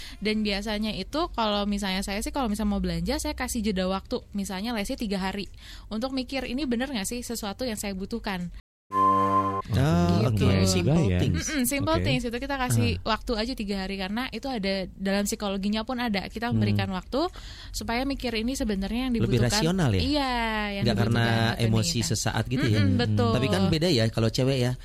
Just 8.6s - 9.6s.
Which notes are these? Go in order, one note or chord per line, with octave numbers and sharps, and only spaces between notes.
G2 C6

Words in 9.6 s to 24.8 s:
Ah, Gitu. oke, Juga simple ya. things. Mm-mm, simple Oke. things itu kita kasih waktu aja tiga hari karena itu ada dalam psikologinya pun ada kita memberikan waktu supaya mikir ini sebenarnya yang Lebih rasional ya? iya yang Nggak karena emosi diinginkan. sesaat gitu ya. Mm-mm, betul Tapi kan beda ya kalau cewek ya.